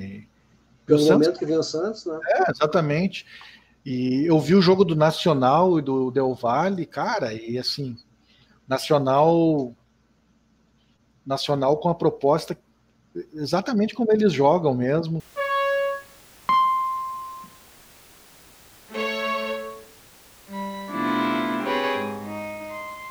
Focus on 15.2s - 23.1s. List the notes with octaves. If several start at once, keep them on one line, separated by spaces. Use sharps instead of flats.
C#5
C6
A3 C#5
G3 B5
C3 F3 A3 B3 D4 E4
C4 G4 G#4 B4 C#5
G#2
D#4
C6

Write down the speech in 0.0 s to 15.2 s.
E... Pelo momento Santos... que vem o Santos, né? É, exatamente. E eu vi o jogo do Nacional e do Del Valle, cara, e assim, Nacional Nacional com a proposta exatamente como eles jogam mesmo.